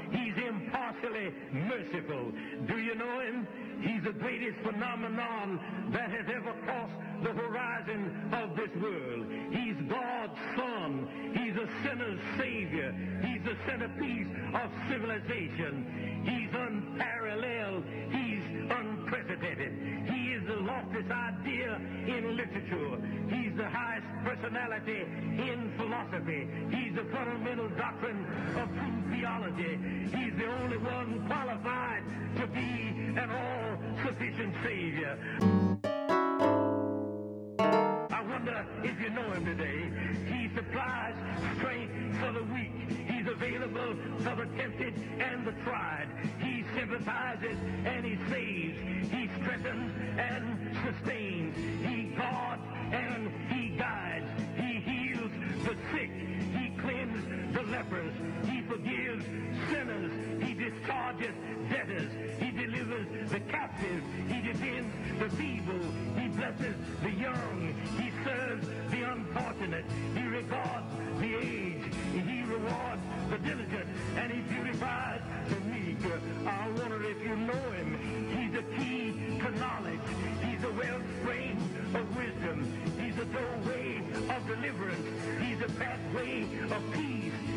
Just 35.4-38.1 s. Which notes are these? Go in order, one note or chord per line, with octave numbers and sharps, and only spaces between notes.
G2 F#3 A3
C#4 D5 D#5
E4 F#4 E5
G#2 D4 E4
D#3 G3 A3
A#3 A4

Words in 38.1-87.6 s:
I wonder if you know him today. He supplies strength for the weak. He's available for the tempted and the tried. He sympathizes and he saves. He strengthens and sustains. He guards and he guides. He heals the sick. He cleanses the lepers. He forgives sinners. He discharges debtors. He delivers the captive. He defends the feeble. He blesses the young. He serves the unfortunate. He regards the aged. He rewards the diligent. And he beautifies the meek. I wonder if you know him. He's a key to knowledge. He's a wellspring of wisdom. He's a doorway of deliverance. He's a pathway of peace.